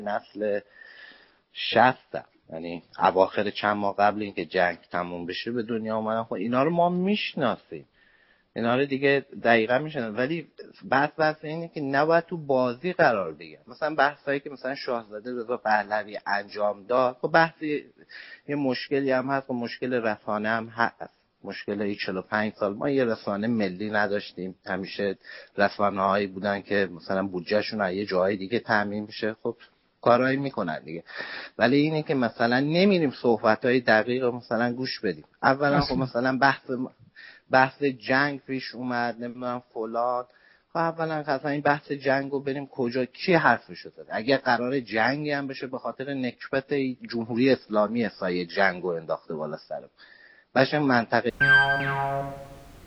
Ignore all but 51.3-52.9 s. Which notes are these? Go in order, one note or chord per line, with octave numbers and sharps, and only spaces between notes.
C#3 G6
C#3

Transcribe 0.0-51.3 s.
نسل شستم. یعنی اواخر چند ماه قبل اینکه جنگ تموم بشه به دنیا اومدن خب اینا رو ما می‌شناسیم. اینا رو دیگه دقیقا میشن ولی بحث بحث اینه که نباید تو بازی قرار بگیرن مثلا بحثایی که مثلا شاهزاده رضا پهلوی انجام داد خب بحث یه مشکلی هم هست. و مشکل رسانه هم هست. مشکل 45 سال ما یه رسانه ملی نداشتیم. همیشه رسانه هایی بودن که مثلا بودجهشون یه جای دیگه تعمین میشه. خب کارهایی می‌کنن دیگه. ولی اینه که مثلا نمیریم صحبت های دقیق مثلا گوش بدیم. اولا خب مثلا بحث بحث جنگ پیش اومد نمی‌دونم فلان. خب اولا اصلا این بحث جنگ رو بریم کجا کی حرفش زده اگر قرار جنگی هم بشه به خاطر نکبت جمهوری اسلامی سایه جنگ رو انداخته بالا سرم. باشه منطقه